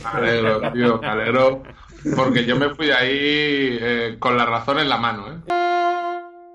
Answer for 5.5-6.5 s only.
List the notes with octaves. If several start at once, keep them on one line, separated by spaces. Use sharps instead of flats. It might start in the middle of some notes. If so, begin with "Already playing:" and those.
Already playing: F4